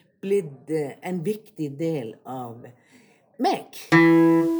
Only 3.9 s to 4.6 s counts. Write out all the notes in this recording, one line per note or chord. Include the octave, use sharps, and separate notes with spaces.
E3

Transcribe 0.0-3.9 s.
blitt eh, en viktig del av meg.